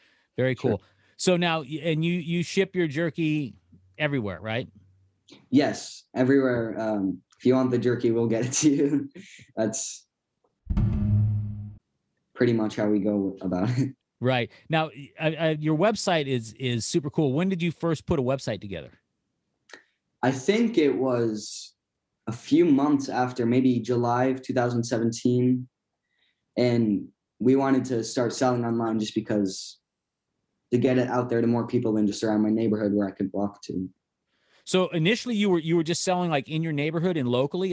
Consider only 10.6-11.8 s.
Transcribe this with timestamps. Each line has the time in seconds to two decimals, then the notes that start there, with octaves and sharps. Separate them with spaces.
10.70 G#2
10.77 A2
10.93 G#2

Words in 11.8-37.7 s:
pretty much how we go about it. Right now, uh, uh, your website is is super cool. When did you first put a website together? I think it was a few months after, maybe July of 2017, and we wanted to start selling online just because to get it out there to more people than just around my neighborhood where I could walk to. So initially you were you were just selling like in your neighborhood and locally.